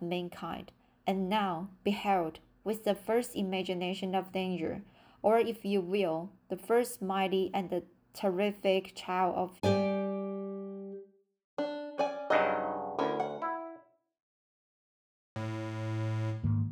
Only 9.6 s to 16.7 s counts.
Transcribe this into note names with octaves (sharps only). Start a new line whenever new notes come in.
G3 G4 D5 G#5
D4
C#4 D5 G#5
G2 C#3 F#3 D#4 D#5
D2 C#4 E4 A#4
F#5
E4
A2
G#2 D#3 A#3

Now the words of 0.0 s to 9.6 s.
mankind and now behold with the first imagination of danger or if you will, the first mighty and the terrific child of